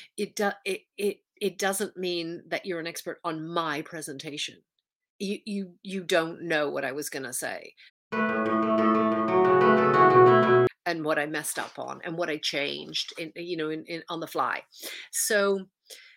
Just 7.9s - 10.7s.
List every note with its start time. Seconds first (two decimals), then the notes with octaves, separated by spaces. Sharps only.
8.12 A3 B4
8.29 A2
8.46 A2
8.62 A3
8.78 A2 A4
8.95 A3
9.12 A2
9.28 F#3
9.44 C#3 F#4
9.61 A3 B4
9.77 C#3 A4
9.94 E3 F#4
10.10 B2 F#4
10.26 A3 E4
10.43 B2 E4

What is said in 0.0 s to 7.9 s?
it, do, it it it doesn't mean that you're an expert on my presentation you you you don't know what I was going to say